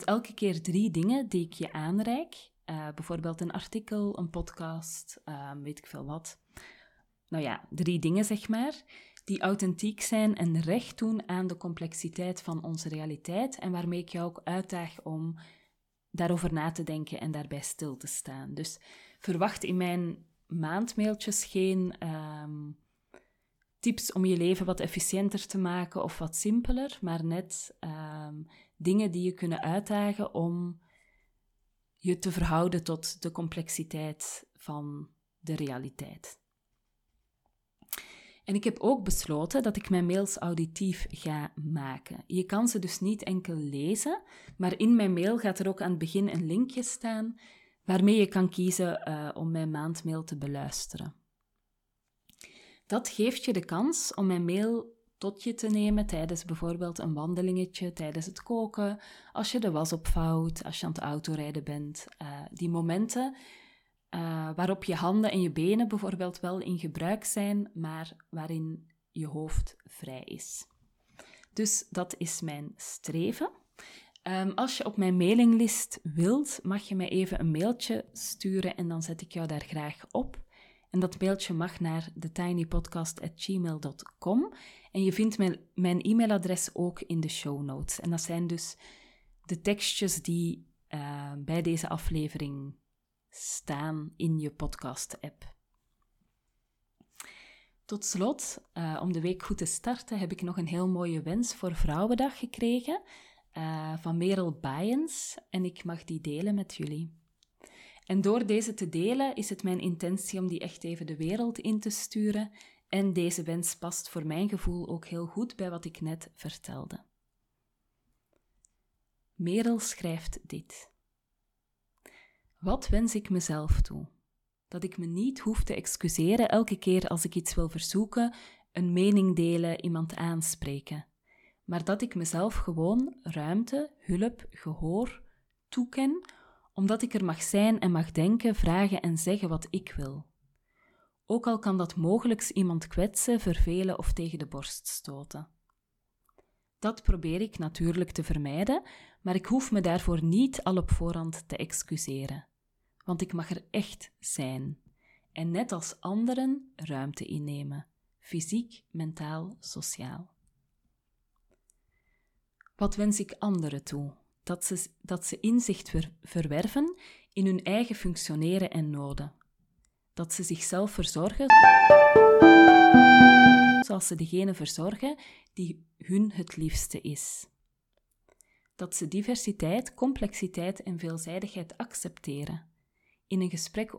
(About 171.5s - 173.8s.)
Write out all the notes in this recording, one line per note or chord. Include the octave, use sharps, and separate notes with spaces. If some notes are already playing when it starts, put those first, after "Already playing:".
Already playing: A5
G5
D5
A4
E4 G5
F#5
B3 G5
B3
B3